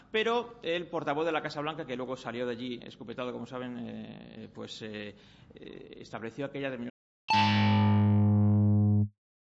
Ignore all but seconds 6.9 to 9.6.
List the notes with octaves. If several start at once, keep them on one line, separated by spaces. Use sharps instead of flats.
G#2 A5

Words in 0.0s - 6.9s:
pero el portavoz de la Casa Blanca, que luego salió de allí escupetado, como saben, eh, pues estableció aquella